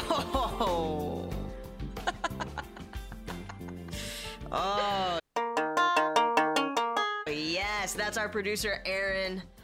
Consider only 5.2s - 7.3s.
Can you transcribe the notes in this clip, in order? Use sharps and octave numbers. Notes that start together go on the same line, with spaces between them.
A#3
D#3
F4
D#3
A#3
D#3
C#4
A#3
G#4